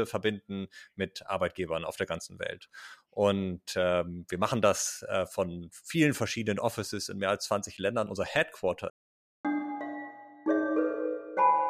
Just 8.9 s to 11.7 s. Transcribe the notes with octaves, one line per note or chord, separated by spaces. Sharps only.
D4 F#5 D#6
F5
D#4 G#4 C#5 E5
A4 B4
C5 F#5 G#5 A5 B5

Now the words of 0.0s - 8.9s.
verbinden mit Arbeitgebern auf der ganzen Welt. Und ähm, wir machen das äh, von vielen verschiedenen Offices in mehr als 20 Ländern. Unser Headquarter